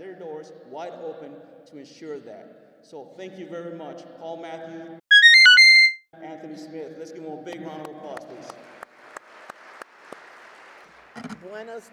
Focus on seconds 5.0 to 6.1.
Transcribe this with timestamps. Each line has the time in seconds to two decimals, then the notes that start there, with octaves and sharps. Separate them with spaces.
5.11 G#6
5.22 A#6
5.34 C7
5.46 F#6
5.57 C7